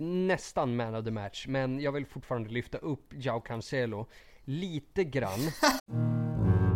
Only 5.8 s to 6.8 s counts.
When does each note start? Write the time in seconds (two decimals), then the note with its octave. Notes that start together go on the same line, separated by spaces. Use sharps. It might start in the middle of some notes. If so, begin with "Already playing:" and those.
5.91 A#2 D#3
6.36 A1 F#2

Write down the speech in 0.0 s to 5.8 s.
nästan man of the match. Men jag vill fortfarande lyfta upp Jao Cancelo lite grann.